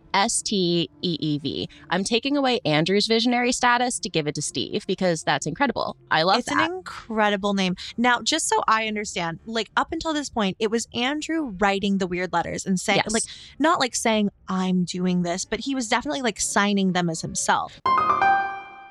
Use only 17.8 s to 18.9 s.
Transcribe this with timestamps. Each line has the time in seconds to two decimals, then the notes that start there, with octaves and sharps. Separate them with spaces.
17.86 C6
17.98 D#6
18.10 D6
18.22 G5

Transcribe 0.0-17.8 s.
S T E E V. I'm taking away Andrew's visionary status to give it to Steev because that's incredible. I love that. it's that. an incredible name. Now, just so I understand, like up until this point, it was Andrew writing the weird letters and saying, Yes. like, not like saying I'm doing this, but he was definitely like signing them as himself.